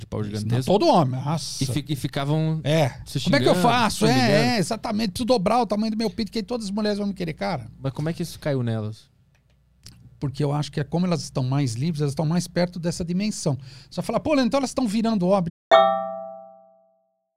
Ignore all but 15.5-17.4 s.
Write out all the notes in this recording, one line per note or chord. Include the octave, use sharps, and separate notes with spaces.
E5 G5 D6 E6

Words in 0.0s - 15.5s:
de pau Não, gigantesco todo homem. Nossa. e, fi- e ficavam. É. Como é que eu faço? É, é, exatamente. Preciso dobrar o tamanho do meu pinto, que todas as mulheres vão me querer, cara. Mas como é que isso caiu nelas? Porque eu acho que é como elas estão mais livres, elas estão mais perto dessa dimensão. Só falar, pô, então elas estão virando homem.